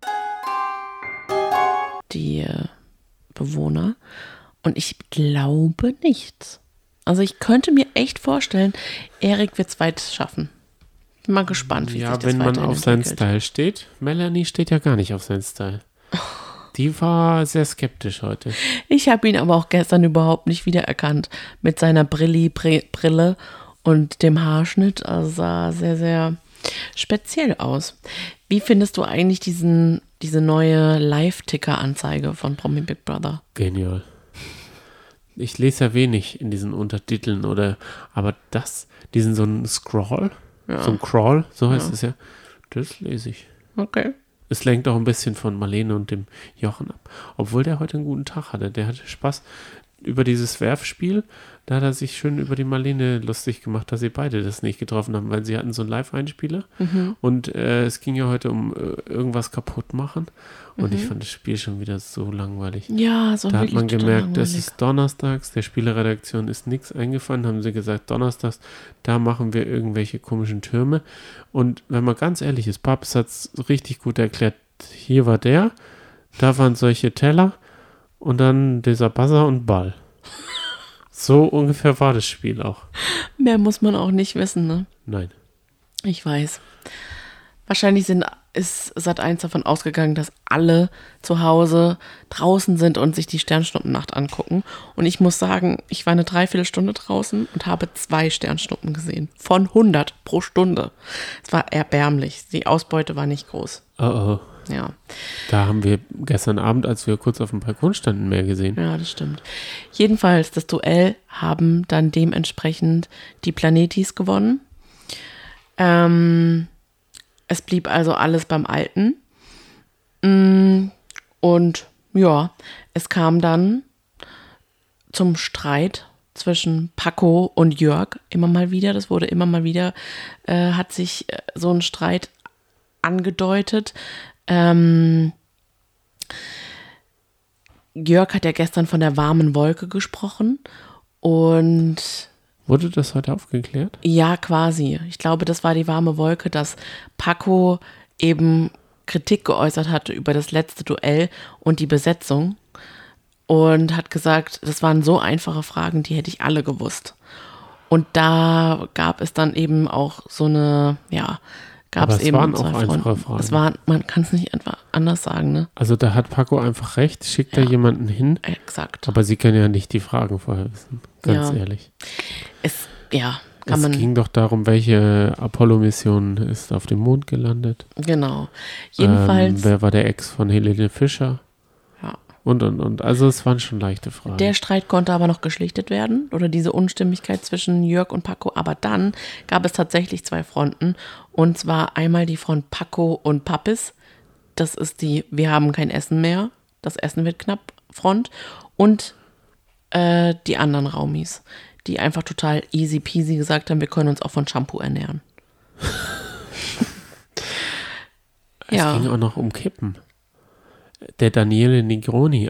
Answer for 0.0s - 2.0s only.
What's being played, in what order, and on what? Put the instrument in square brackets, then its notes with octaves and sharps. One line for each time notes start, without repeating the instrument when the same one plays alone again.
[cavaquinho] G#4 F#5
G4 C6
[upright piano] C7
[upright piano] G4 [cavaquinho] D#5 G#5
[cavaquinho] G#4 C#5 C#6 [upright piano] F#5 C6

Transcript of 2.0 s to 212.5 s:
die äh, Bewohner. Und ich glaube nicht. Also ich könnte mir echt vorstellen, Erik wird es weit schaffen. Bin mal gespannt, wie Ja, sich das wenn man auf seinen. Style steht. Melanie steht ja gar nicht auf seinen Style. Die war sehr skeptisch heute. Ich habe ihn aber auch gestern überhaupt nicht wiedererkannt mit seiner Brilli-Brille und dem Haarschnitt. Also sah sehr, sehr speziell aus. Wie findest du eigentlich diesen, diese neue Live-Ticker-Anzeige von Promi Big Brother? Genial. Ich lese ja wenig in diesen Untertiteln oder, aber das, diesen so ein Scroll, Ja. so ein Crawl, so heißt Ja. es ja, das lese ich. Okay. Es lenkt auch ein bisschen von Marlene und dem Jochen ab. Obwohl der heute einen guten Tag hatte. Der hatte Spaß über dieses Werfspiel. Da hat er sich schön über die Marlene lustig gemacht, dass sie beide das nicht getroffen haben, weil sie hatten so einen Live-Einspieler. Und äh, es ging ja heute um äh, irgendwas kaputt machen. Und ich fand das Spiel schon wieder so langweilig. Ja, so Da hat man gemerkt, das ist donnerstags, der Spieleredaktion ist nichts eingefallen, haben sie gesagt, donnerstags, da machen wir irgendwelche komischen Türme. Und wenn man ganz ehrlich ist, Papst hat es richtig gut erklärt. Hier war der, da waren solche Teller und dann dieser Buzzer und Ball. So ungefähr war das Spiel auch. Mehr muss man auch nicht wissen, ne? Nein. Ich weiß. Wahrscheinlich sind, ist Sat1 davon ausgegangen, dass alle zu Hause draußen sind und sich die Sternschnuppennacht angucken. Und ich muss sagen, ich war eine Dreiviertelstunde draußen und habe zwei Sternschnuppen gesehen. Von 100 pro Stunde. Es war erbärmlich. Die Ausbeute war nicht groß. Oh oh. Ja, Da haben wir gestern Abend, als wir kurz auf dem Balkon standen, mehr gesehen. ja, das stimmt. Jedenfalls, das Duell haben dann dementsprechend die Planetis gewonnen. Ähm, es blieb also alles beim Alten. Mm, Und ja, es kam dann zum Streit zwischen Paco und Jörg immer mal wieder. Das wurde immer mal wieder, äh, hat sich äh, so ein Streit angedeutet. Ähm, Jörg hat ja gestern von der warmen Wolke gesprochen. Und Wurde das heute aufgeklärt? ja, quasi. Ich glaube, das war die warme Wolke, dass Paco eben Kritik geäußert hatte über das letzte Duell und die Besetzung und hat gesagt, das waren so einfache Fragen, die hätte ich alle gewusst. Und da gab es dann eben auch so eine, ja, gab es es eben waren zwei auch einfache. Fragen. Es waren, man kann es nicht einfach anders sagen, ne? Also da hat Paco einfach recht, schickt da Ja. jemanden hin, Exakt. aber sie können ja nicht die Fragen vorher wissen. Ganz Ja. ehrlich. Es, ja, kann es man. ging doch darum, welche Apollo-Mission ist auf dem Mond gelandet. genau. Jedenfalls. Ähm, wer war der Ex von Helene Fischer? Und, und, und. Also es waren schon leichte Fragen. Der Streit konnte aber noch geschlichtet werden oder diese Unstimmigkeit zwischen Jörg und Paco. Aber dann gab es tatsächlich zwei Fronten. Und zwar einmal die Front Paco und Pappis. Das ist die Wir haben kein Essen mehr. Das Essen wird knapp Front. Und äh, die anderen Raumis, die einfach total easy peasy gesagt haben, wir können uns auch von Shampoo ernähren. es ja. ging auch noch um Kippen. Der Daniele Negroni,